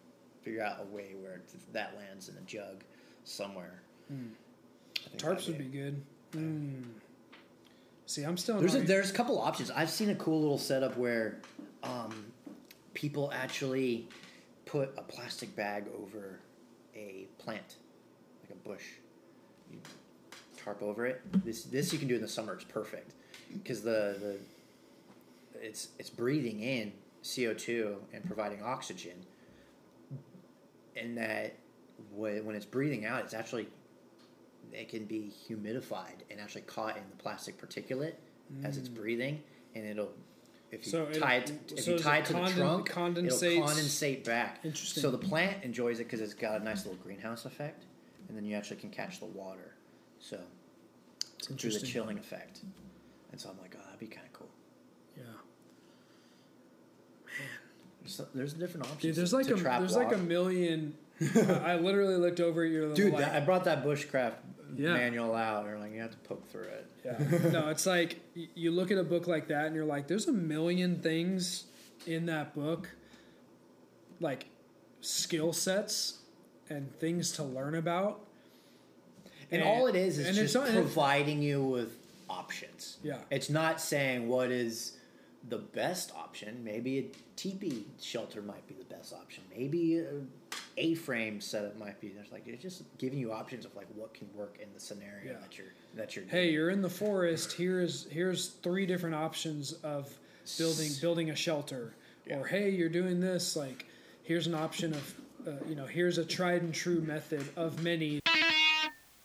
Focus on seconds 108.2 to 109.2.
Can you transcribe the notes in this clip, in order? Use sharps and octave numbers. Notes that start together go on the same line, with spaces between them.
E4
D#4
E4
D#4